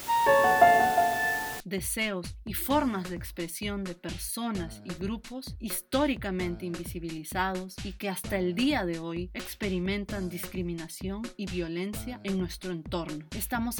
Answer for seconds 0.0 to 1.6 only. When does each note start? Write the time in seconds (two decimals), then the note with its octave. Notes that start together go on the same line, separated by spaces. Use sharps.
0.09 A#5
0.26 C#5 A5
0.44 F#5
0.61 F5
0.79 F#5
0.97 F5